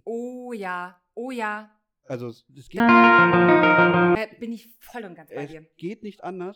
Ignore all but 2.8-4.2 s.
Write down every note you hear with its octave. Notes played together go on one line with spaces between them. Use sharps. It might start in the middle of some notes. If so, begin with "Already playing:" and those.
Already playing: A#3
F4
A#4
F3
F3
D#4
A#4
F3
F3